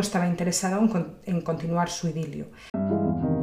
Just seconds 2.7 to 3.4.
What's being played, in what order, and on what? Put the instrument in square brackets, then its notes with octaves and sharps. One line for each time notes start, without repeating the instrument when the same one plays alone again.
[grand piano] G2 E5
E3 G#3 F5
E2
C3 D#3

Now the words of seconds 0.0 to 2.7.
estaba interesada en continuar su idilio.